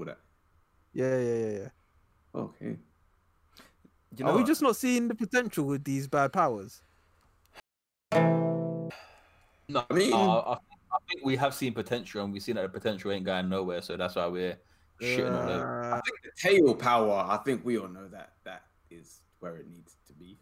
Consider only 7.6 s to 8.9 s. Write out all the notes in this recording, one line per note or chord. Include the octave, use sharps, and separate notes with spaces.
C3 E3 A3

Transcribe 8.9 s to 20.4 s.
No, I mean- uh, I, think, I think we have seen potential, and we've seen that the potential ain't going nowhere. So that's why we're shitting all over. Uh, I think the tail power. I think we all know that that is where it needs to be.